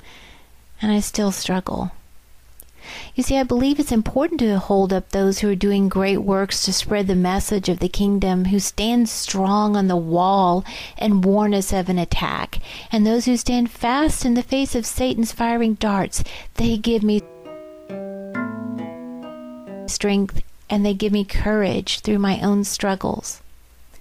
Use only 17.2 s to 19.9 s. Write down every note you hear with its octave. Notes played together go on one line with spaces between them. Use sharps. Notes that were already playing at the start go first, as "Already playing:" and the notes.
Already playing: E3 F#4
D#4
G3
A2 B3
E3
D#4
G3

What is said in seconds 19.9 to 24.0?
strength and they give me courage through my own struggles.